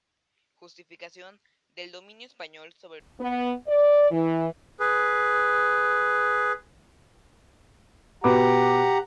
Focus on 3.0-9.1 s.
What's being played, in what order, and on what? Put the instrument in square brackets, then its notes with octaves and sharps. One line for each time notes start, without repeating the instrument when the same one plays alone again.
[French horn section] B3
D5
E3
[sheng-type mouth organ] G#4 B4
[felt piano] B2 B4 D6 [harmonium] G4 F#5 A#5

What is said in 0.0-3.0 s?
Justificación del dominio español sobre